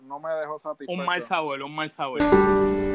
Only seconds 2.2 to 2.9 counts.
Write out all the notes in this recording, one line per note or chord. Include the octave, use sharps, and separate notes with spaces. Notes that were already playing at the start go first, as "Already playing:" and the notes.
Already playing: D4
G3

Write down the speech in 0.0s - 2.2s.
no me dejó satisfecho. Un mal sabor, un mal sabor.